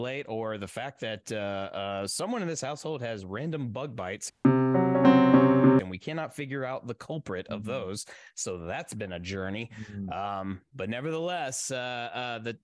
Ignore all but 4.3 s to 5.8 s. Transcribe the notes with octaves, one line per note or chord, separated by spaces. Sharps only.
C3
F#3
C#4
F#3 C4
C3 C#4
C3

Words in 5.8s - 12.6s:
and we cannot figure out the culprit of Mhm. those. So that's been a journey. Um, but nevertheless, uh, uh, the